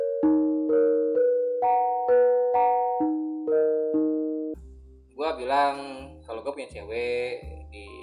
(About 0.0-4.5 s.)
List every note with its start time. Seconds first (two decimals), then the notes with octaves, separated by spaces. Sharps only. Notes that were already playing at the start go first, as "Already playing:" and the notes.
Already playing: A#4 C#5
0.23 D#4
0.69 A#4 C#5
1.15 B4
1.62 F#5 A#5
2.08 B4
2.54 F#5 A#5
3.00 D#4
3.47 A#4 D#5
3.94 D#4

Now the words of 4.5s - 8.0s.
gua bilang kalau gua punya cewek di,